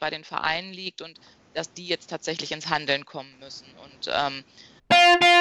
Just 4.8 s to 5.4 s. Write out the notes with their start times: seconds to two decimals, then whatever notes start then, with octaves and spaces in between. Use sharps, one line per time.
4.92 F4
5.22 F4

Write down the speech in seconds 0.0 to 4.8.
bei den Vereinen liegt und dass die jetzt tatsächlich ins Handeln kommen müssen. Und ähm,